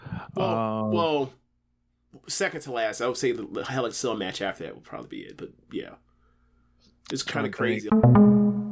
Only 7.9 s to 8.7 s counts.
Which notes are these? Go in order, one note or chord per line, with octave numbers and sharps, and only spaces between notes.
A3
B2
G#3